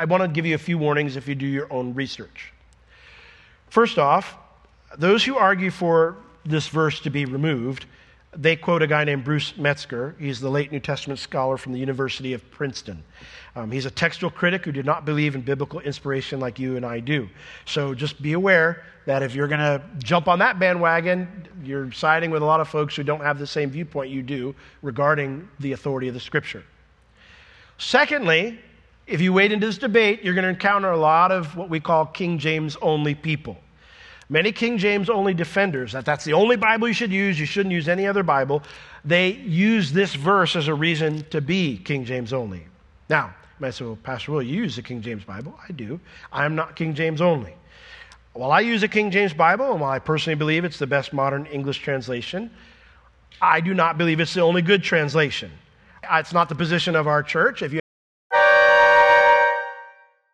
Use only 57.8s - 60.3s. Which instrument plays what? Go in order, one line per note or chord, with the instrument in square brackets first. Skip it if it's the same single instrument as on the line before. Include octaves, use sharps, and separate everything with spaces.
[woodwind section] B4 C#5 D5 G5 A#5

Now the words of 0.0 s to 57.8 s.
I want to give you a few warnings if you do your own research. First off, those who argue for this verse to be removed they quote a guy named Bruce Metzger. He's the late New Testament scholar from the University of Princeton. Um, he's a textual critic who did not believe in biblical inspiration like you and I do. So just be aware that if you're going to jump on that bandwagon, you're siding with a lot of folks who don't have the same viewpoint you do regarding the authority of the Scripture. Secondly, if you wade into this debate, you're going to encounter a lot of what we call King James only people. Many King James only defenders, that that's the only Bible you should use, you shouldn't use any other Bible, they use this verse as a reason to be King James only. Now, you might say, well, Pastor Will, you use the King James Bible. I do. I'm not King James only. While I use a King James Bible, and while I personally believe it's the best modern English translation, I do not believe it's the only good translation. Uh, it's not the position of our church. If you